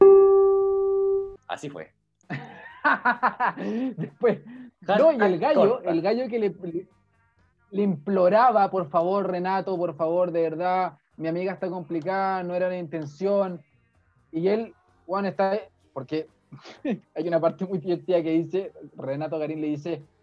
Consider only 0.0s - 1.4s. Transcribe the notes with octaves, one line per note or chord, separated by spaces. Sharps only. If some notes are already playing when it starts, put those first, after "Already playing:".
G4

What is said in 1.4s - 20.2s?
Así fue. Después, no, y el gallo, el gallo que le, imploraba, por favor, Renato, por favor, de verdad, mi amiga está complicada, no era la intención. Y él, Juan, está, porque hay una parte muy divertida que dice, Renato Garín le dice,